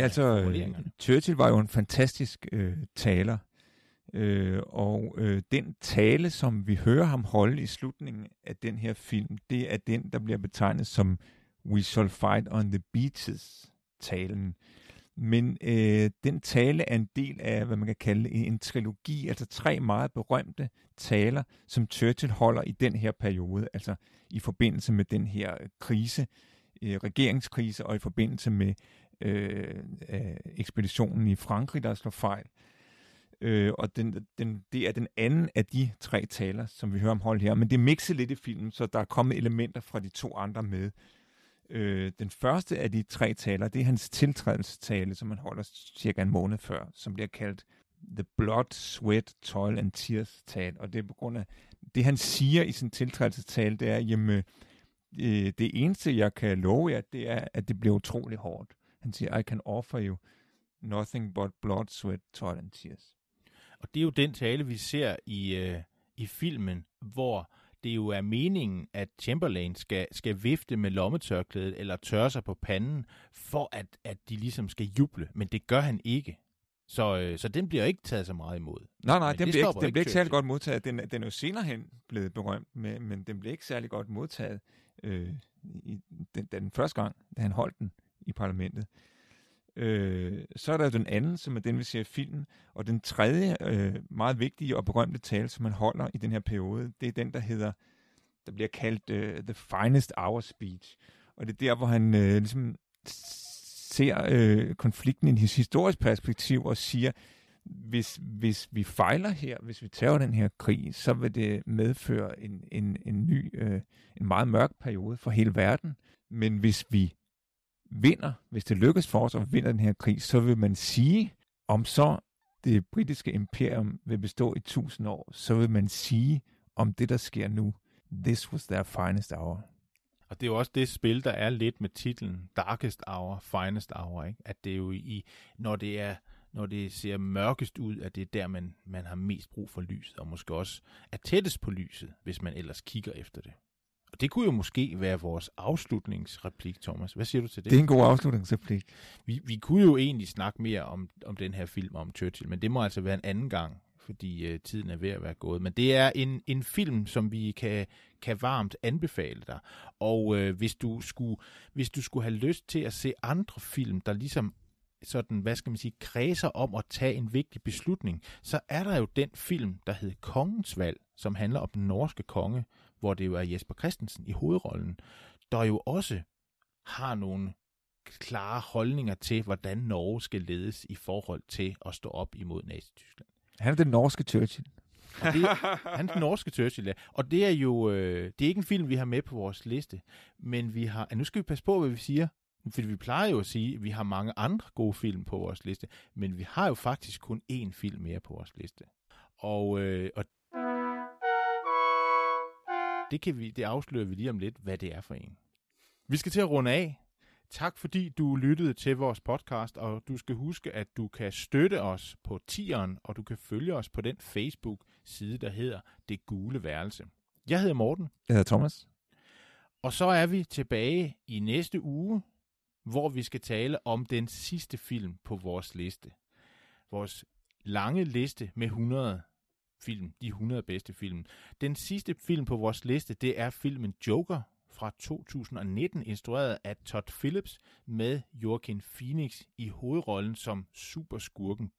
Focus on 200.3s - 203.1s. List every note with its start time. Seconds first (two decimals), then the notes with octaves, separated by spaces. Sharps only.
200.54 B3 E4
201.23 A#4 F#5
201.65 E4 B4 C#6
202.68 F4 F#5 G5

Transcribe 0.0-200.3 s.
altså. Churchill var jo en fantastisk øh, taler. Øh, og øh, den tale, som vi hører ham holde i slutningen af den her film, det er den, der bliver betegnet som We Shall Fight on the Beaches talen. Men øh, den tale er en del af, hvad man kan kalde en, en trilogi, altså tre meget berømte taler, som Churchill holder i den her periode, altså i forbindelse med den her krise, øh, regeringskrise, og i forbindelse med øh, øh, ekspeditionen i Frankrig, der slår fejl. Øh, og den, den, det er den anden af de tre taler, som vi hører om hold her. Men det er mixet lidt i filmen, så der er kommet elementer fra de to andre med. Øh, den første af de tre taler, det er hans tiltrædelsestale, som han holder cirka en måned før, som bliver kaldt The Blood, Sweat, Toil and Tears tale. Og det er på grund af, det han siger i sin tiltrædelsestale, det er, jamen, øh, det eneste, jeg kan love jer, det er, at det bliver utrolig hårdt. Han siger, I can offer you nothing but blood, sweat, toil and tears. Og det er jo den tale, vi ser i, øh, i filmen, hvor det jo er meningen, at Chamberlain skal, skal vifte med lommetørklædet eller tørre sig på panden, for at, at de ligesom skal juble. Men det gør han ikke. Så, øh, så den bliver ikke taget så meget imod. Nej, nej, den bliver, ikke, den bliver ikke særlig godt modtaget. Den, den er jo senere hen blevet berømt, men, men den bliver ikke særlig godt modtaget øh, i, den, den første gang, da han holdt den i parlamentet. Øh, så er der den anden, som er den, vi ser i filmen, og den tredje øh, meget vigtige og berømte tale, som man holder i den her periode, det er den, der hedder, der bliver kaldt øh, The Finest Hour Speech. Og det er der, hvor han øh, ligesom ser øh, konflikten i et historisk perspektiv og siger, hvis, hvis vi fejler her, hvis vi tager den her krig, så vil det medføre en, en, en ny, øh, en meget mørk periode for hele verden. Men hvis vi vinder, hvis det lykkes for os at vinde den her krig, så vil man sige, om så det britiske imperium vil bestå i tusind år, så vil man sige om det, der sker nu, this was their finest hour. Og det er jo også det spil, der er lidt med titlen Darkest Hour, Finest Hour. Ikke? At det er jo i, når det er når det ser mørkest ud, at det er der, man, man har mest brug for lyset, og måske også er tættest på lyset, hvis man ellers kigger efter det. Og det kunne jo måske være vores afslutningsreplik, Thomas. Hvad siger du til det? Det er en god afslutningsreplik. Vi, vi kunne jo egentlig snakke mere om, om den her film om Churchill, men det må altså være en anden gang, fordi øh, tiden er ved at være gået. Men det er en, en film, som vi kan, kan varmt anbefale dig. Og øh, hvis, du skulle, hvis du skulle have lyst til at se andre film, der ligesom sådan, hvad skal man sige, kredser om at tage en vigtig beslutning, så er der jo den film, der hedder Kongens Valg, som handler om den norske konge, hvor det jo er Jesper Christensen i hovedrollen, der jo også har nogle klare holdninger til, hvordan Norge skal ledes i forhold til at stå op imod Nazi-Tyskland. Han er den norske Churchill. Og det, han er den norske Churchill, ja. Og det er jo øh, det er ikke en film, vi har med på vores liste, men vi har, nu skal vi passe på, hvad vi siger, fordi vi plejer jo at sige, at vi har mange andre gode film på vores liste, men vi har jo faktisk kun én film mere på vores liste. Og, øh, og